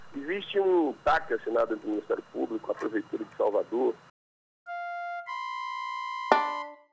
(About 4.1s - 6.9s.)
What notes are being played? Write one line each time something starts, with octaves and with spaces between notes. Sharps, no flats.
F5
B5 C6
D4